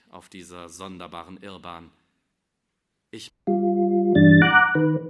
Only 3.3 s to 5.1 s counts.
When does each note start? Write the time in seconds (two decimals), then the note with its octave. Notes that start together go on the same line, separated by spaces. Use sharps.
3.47 G3 F4
4.15 G2 E3 G3 D4 A6
4.42 F#5 A#5 D6 F#6
4.75 D#3 B4